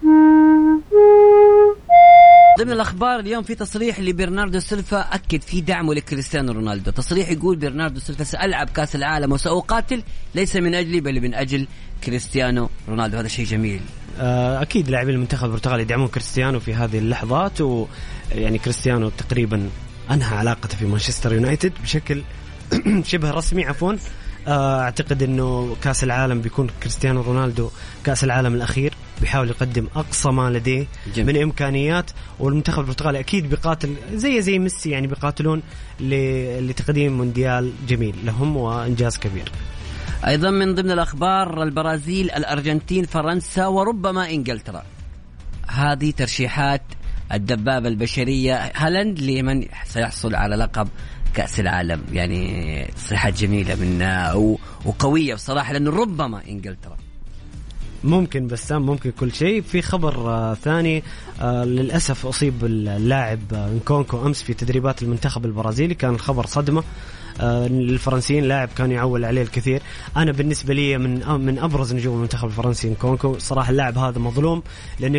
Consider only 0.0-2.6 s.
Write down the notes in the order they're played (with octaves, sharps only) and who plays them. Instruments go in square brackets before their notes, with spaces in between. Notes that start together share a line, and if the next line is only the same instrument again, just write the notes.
[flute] D#4
G#4
F5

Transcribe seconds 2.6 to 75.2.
ضمن الأخبار اليوم في تصريح لبرناردو سيلفا أكد في دعمه لكريستيانو رونالدو، تصريح يقول برناردو سيلفا سألعب كأس العالم وسأقاتل ليس من أجلي بل من أجل كريستيانو رونالدو، هذا شيء جميل. آه، أكيد لاعبين المنتخب البرتغالي يدعمون كريستيانو في هذه اللحظات ويعني كريستيانو تقريبا أنهى علاقته في مانشستر يونايتد بشكل شبه رسمي عفوا. آه، أعتقد إنه كأس العالم بيكون كريستيانو رونالدو كأس العالم الأخير بيحاول يقدم أقصى ما لديه جميل. من إمكانيات. والمنتخب البرتغالي أكيد بيقاتل زي زي ميسي يعني بيقاتلون لتقديم مونديال جميل لهم وإنجاز كبير. أيضا من ضمن الأخبار البرازيل الأرجنتين فرنسا وربما إنجلترا. هذه ترشيحات الدبابة البشرية. هالاند لمن سيحصل على لقب كأس العالم. يعني تصريحات جميلة من وقوية بصراحة لأنه ربما إنجلترا. ممكن بسام ممكن كل شيء. في خبر آه ثاني آه للأسف أصيب اللاعب آه نكونكو أمس في تدريبات المنتخب البرازيلي. كان الخبر صدمة آه للفرنسيين لاعب كان يعول عليه الكثير. أنا بالنسبة لي من من أبرز نجوم المنتخب الفرنسي نكونكو. صراحة اللاعب هذا مظلوم لأنه